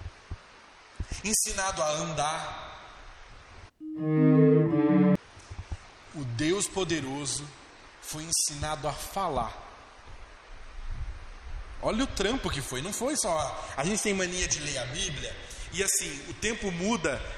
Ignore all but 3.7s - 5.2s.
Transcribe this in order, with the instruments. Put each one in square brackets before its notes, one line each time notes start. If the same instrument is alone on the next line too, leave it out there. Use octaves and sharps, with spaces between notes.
[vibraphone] D#4
[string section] D#3 [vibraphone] D#4
[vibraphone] C4
A4
E4
[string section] D3 [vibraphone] D#4
[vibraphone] F#3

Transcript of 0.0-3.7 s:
ensinado a andar.